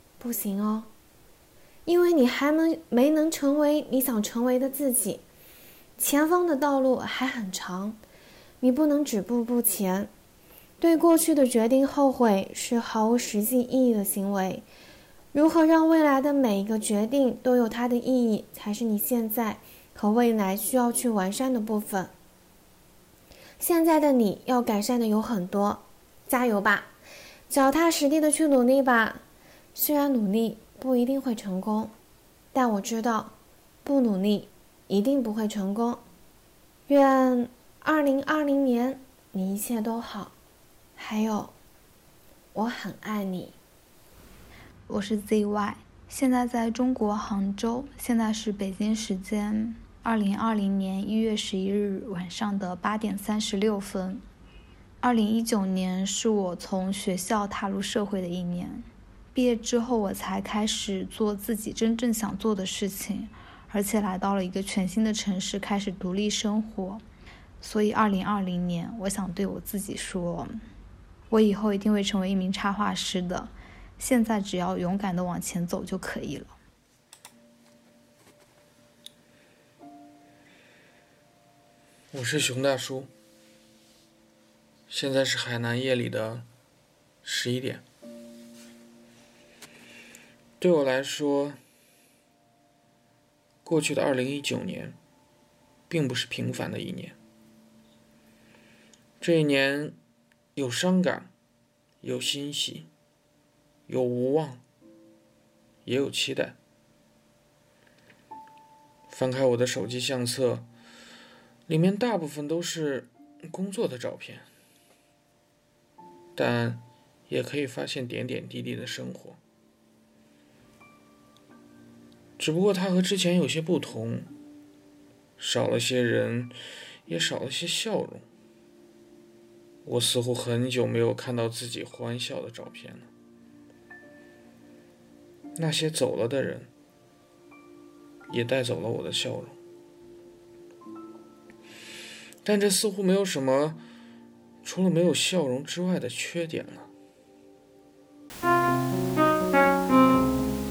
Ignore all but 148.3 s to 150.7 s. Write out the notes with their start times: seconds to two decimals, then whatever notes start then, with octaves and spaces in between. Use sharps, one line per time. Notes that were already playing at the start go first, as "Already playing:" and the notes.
148.43 C3 F4
148.68 C3
148.92 F#3
149.16 F#3 D#4
149.41 F#3
149.53 C#4
149.65 F#3
149.89 C3 C4
150.14 C#2
150.38 G#3